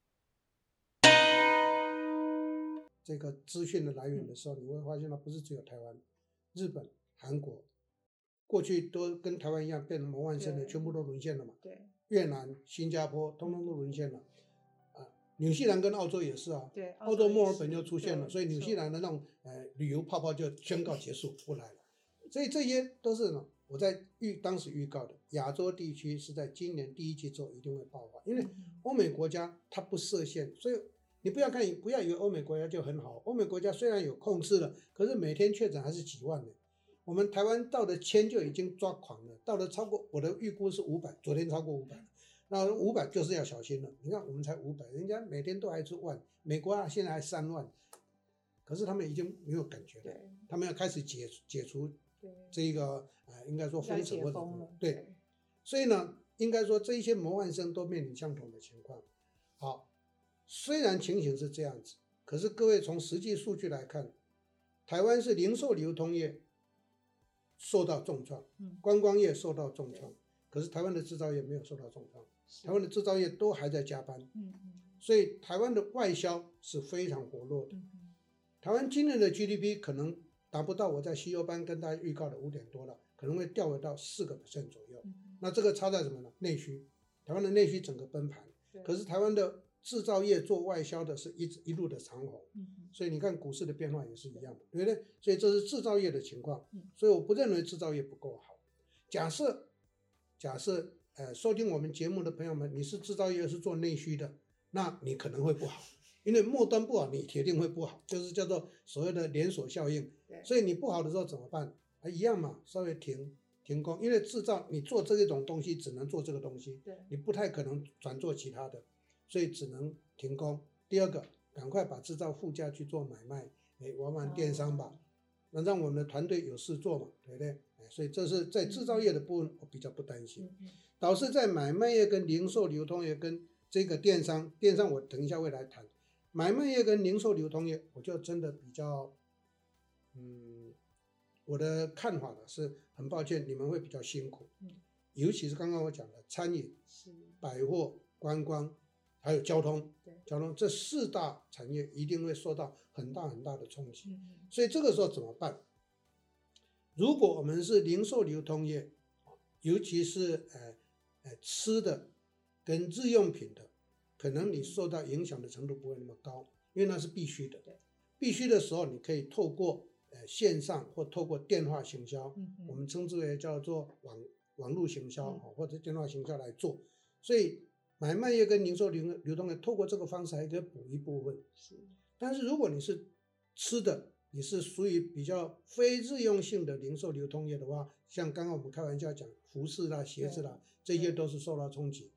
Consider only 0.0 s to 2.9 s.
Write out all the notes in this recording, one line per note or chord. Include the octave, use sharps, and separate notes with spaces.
D#4 B4 D#5